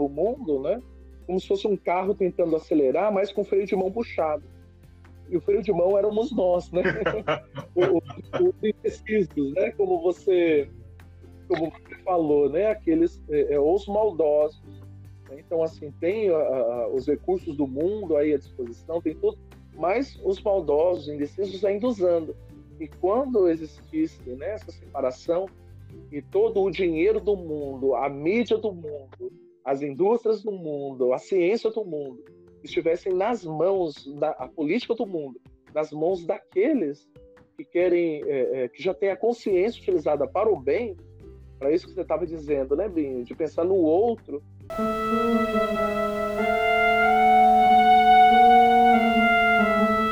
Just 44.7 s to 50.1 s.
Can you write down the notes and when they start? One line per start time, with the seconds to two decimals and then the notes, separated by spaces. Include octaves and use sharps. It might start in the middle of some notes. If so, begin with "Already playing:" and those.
Already playing: E5
44.78 A3
45.11 A#3
45.32 A3
45.53 G#3
45.75 G#3
46.38 A3 F5
47.02 F#5
47.66 A3
48.30 A#3
48.93 A3 F5
49.05 A#3
49.15 A3
49.58 G#3 E5
49.79 A3